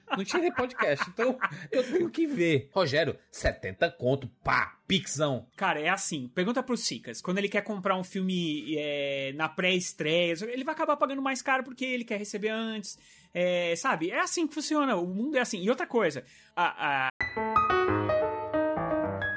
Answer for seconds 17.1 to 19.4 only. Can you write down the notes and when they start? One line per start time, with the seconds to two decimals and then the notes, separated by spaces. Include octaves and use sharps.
17.21 B6
17.37 A3
17.56 D#6
17.70 F#4
17.88 G#2
18.09 D#5
18.22 A4
18.53 D#4
18.77 A1
18.91 D#4
19.03 G2
19.22 G#6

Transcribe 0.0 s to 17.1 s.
Não tinha podcast. Então, eu tenho que ver. Rogério, 70 conto, pá, pixão. Cara, é assim, pergunta pro Sicas, quando ele quer comprar um filme é, na pré-estreia, ele vai acabar pagando mais caro porque ele quer receber antes, é, sabe? É assim que funciona, o mundo é assim. E outra coisa, a-